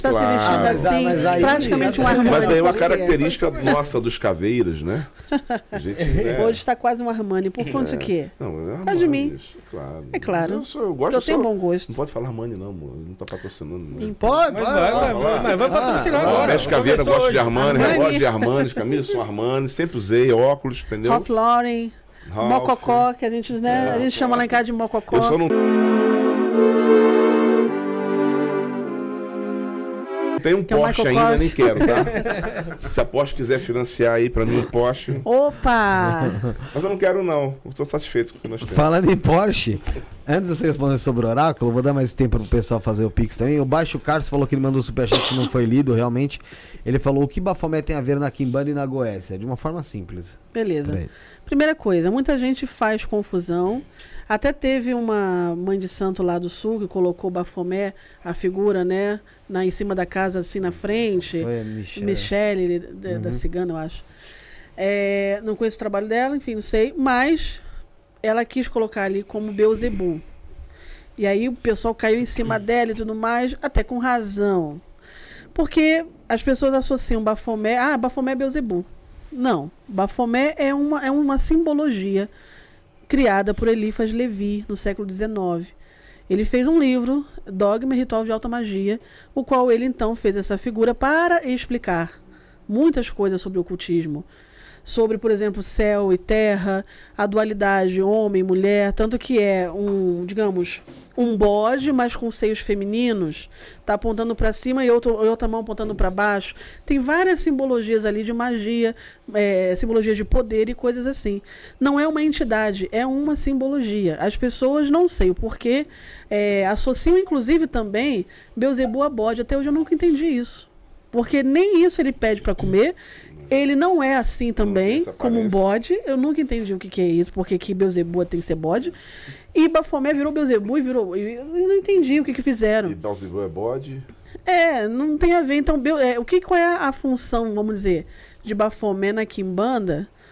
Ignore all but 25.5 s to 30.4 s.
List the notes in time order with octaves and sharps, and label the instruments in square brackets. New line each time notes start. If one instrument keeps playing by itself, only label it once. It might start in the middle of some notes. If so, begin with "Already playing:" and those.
Already playing: [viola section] A3 C4 D#4 F#4
A#3 D#4 F#4 A4 C5
D3 G3 B3 D4 G4
G#3 C4 F4
C#4 E4 G4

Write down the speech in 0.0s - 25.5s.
tá claro. se vestindo Mas- assim, mas aí- praticamente um armário. Mas aí é uma característica nossa dos caveiros, né? Gente, né? Hoje está quase um Armani. Por conta de quê? Não, é causa de mim. Armani, Claro. É claro. Eu, sou, eu gosto eu tenho sou- bom gosto. Não pode falar Armani, não, amor. Não tá patrocinando. Né? Pode, Mas pode, vai, pode. vai, vai, mas vai patrocinar Ah, agora. Mestre Caveira, gosto de. Armani, Armani. relógio de Armani, camisas são Armani, sempre usei óculos, entendeu? Ralph Lauren, Ralph. Mococó, que a gente, né, a gente chama lá em casa de Mococó. Eu só não